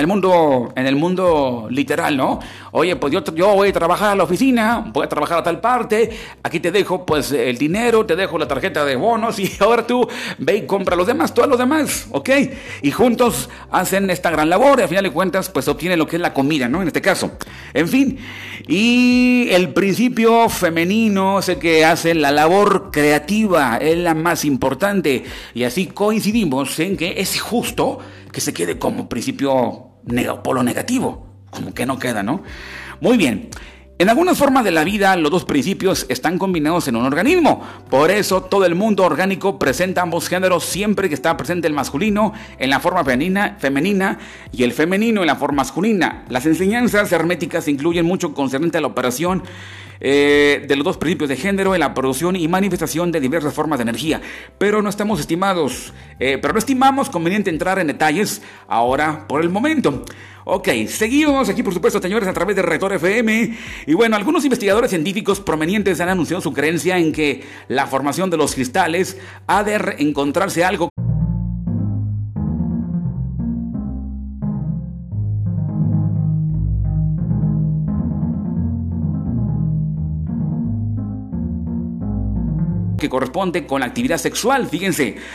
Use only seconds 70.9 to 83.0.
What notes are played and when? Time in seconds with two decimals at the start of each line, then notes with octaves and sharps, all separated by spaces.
70.98 A#1 A#2 F3
71.09 D#3
71.21 F3
71.67 G#1 G#2 F3 A#3
71.78 G#3 C4
72.36 F1 D#2 D#3 G#3
72.47 F3 A#3
72.59 F3 A#3
72.70 F3 A#3
72.82 F3
72.93 F3
73.05 C2 C3
73.39 F3 A#3
73.73 C2 C3 G#3 C4
74.42 C2 C3 D#3 G#3
74.55 D#3
74.66 F3
75.12 G#1 G#2
75.46 F3
75.58 D#3
75.68 D#3 G#3
75.80 G#1 G#2 F3 A#3
75.92 D#3 G#3
76.03 F3
76.16 D#3
76.49 A#1 G#2
76.85 D#3
77.18 C2 A#2 F3
77.30 D#3 G#3
77.42 D#3 G#3
77.87 F1 D#2 G#3 C4
77.99 F3 A#3
78.11 D#3 G#3
78.21 F3 A#3
78.33 G#3 C4
78.45 F3 A#3
78.56 F1 F2 C3 F3 A#3
78.91 F3 A#3
79.02 D#3 G#3
79.13 G#3 C4
79.25 C2 A#2 F3 A#3
79.36 D#3 G#3
79.48 D#3 G#3
79.94 F1 D#2
80.28 F3 A#3
80.40 D#3 G#3
80.51 F3 A#3
80.63 G#1 G#2
80.97 G#3 C4
81.32 F1 D#2 F3 A#3
81.67 F3 A#3
82.01 A#1 G#2 G#3 C4
82.35 F3 A#3
82.48 D#3
82.59 F3
82.70 G#1 G#2